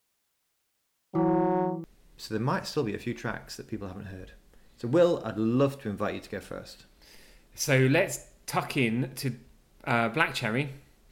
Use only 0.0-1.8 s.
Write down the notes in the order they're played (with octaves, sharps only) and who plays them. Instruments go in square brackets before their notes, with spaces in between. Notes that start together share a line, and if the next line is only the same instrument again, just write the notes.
[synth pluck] E3 [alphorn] F#3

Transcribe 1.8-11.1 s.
So there might still be a few tracks that people haven't heard. So Will, I'd love to invite you to go first. So let's tuck in to uh, Black Cherry.